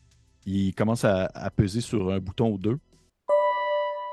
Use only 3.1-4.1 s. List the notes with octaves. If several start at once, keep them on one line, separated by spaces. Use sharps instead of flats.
D5 B5